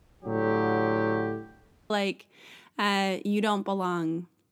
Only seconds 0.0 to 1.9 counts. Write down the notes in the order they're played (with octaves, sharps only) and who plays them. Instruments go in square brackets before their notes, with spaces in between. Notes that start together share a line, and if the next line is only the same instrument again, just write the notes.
[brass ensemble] A2 D3 F#3 G4